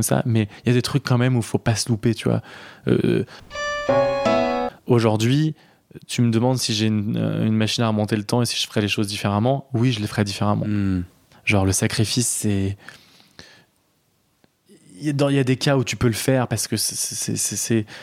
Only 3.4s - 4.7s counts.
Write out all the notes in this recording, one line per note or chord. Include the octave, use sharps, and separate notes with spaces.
D5
C3 C#5 G#5
B3 E4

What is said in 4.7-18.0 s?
Aujourd'hui, tu me demandes si j'ai une, euh, une machine à remonter le temps et si je ferais les choses différemment. Oui, je les ferais différemment. Mm. Genre le sacrifice, c'est il y, a, des cas où tu peux le faire parce que c'est-